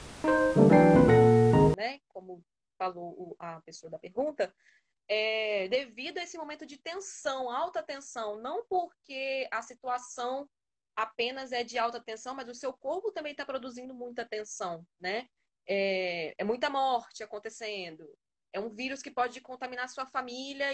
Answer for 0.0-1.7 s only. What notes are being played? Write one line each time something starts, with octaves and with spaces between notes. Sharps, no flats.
D#4 C5
D3 E3 G3 A3 A#3 D4
E3 F#3 D4 D5 G5 C7
G#1 C#2 A#3 C4 F4 B4
A#2 A4 F#5 A#6
G#1 C#2 D#3 G#3 C4 A#5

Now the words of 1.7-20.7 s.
né? Como falou a pessoa da pergunta, é, devido a esse momento de tensão, alta tensão, não porque a situação apenas é de alta tensão, mas o seu corpo também está produzindo muita tensão, né? É, é, muita morte acontecendo. É um vírus que pode contaminar sua família